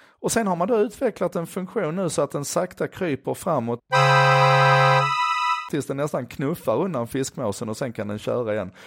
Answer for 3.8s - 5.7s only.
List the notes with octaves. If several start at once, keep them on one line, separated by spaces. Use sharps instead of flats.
C#3 C5 G5 B5 D#6 E6